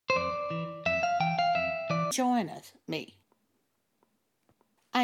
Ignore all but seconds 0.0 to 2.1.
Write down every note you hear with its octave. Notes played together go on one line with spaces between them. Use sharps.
C5
F2 D5
E3
F2 E5
F5
E3 G5
F5
F2 E5
E3 D5